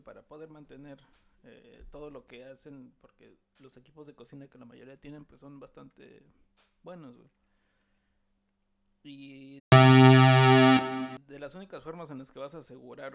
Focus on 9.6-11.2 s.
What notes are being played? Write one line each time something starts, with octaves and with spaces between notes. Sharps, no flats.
C3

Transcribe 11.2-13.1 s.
de las únicas formas en las que vas a asegurar,